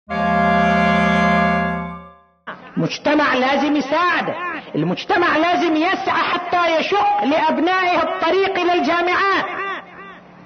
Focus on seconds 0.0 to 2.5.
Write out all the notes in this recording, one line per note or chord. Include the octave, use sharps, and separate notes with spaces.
D#2 F3 G#3 C#5 F5 D6